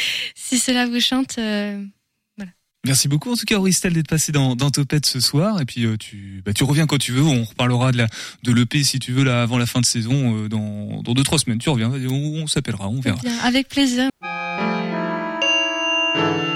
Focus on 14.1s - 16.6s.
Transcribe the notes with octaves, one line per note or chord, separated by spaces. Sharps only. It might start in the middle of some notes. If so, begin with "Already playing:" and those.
F3 G5 G#5 D#6
G3 A3
D#4 E4
C#5 F7
G#2 D3 E3 A4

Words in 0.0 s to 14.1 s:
si cela vous chante, euh, voilà. Merci beaucoup en tout cas Auristel d'être passé dans, dans Topette ce soir et puis euh, tu bah, tu reviens quand tu veux on reparlera de la de l'EP si tu veux là avant la fin de saison euh, dans dans deux trois semaines tu reviens on, on s'appellera on verra Bien, avec plaisir.